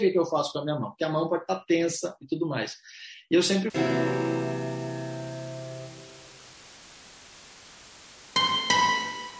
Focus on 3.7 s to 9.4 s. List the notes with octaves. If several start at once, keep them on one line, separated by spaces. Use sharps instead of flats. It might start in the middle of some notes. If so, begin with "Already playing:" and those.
C3 E3 F#3 A#3
C6
B5